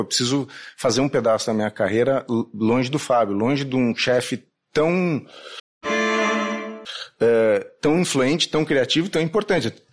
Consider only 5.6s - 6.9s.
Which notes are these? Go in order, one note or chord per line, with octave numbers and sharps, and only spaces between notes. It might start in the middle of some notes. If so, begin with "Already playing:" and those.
A3 D4 E4 F4 D5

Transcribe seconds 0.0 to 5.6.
preciso fazer um pedaço da minha carreira longe do Fábio, longe de um chefe tão,